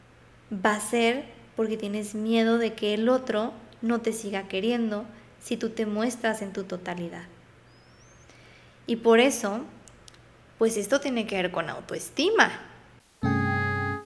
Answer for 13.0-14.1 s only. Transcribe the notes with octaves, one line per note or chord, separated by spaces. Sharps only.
G2 C3 A3 C#4 G#4 G5